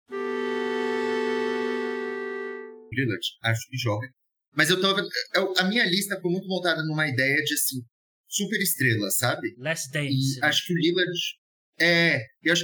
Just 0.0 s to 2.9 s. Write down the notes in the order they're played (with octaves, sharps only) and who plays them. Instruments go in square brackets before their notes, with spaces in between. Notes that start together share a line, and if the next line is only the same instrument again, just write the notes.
[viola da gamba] B3 F#4 A4 [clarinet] G4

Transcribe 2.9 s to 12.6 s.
o Lillard? Acho que joga. Mas eu tava. Eu, a minha lista foi muito montada numa ideia de assim, super estrela, sabe? Less Dance. E né? acho que o Lillard. É, eu acho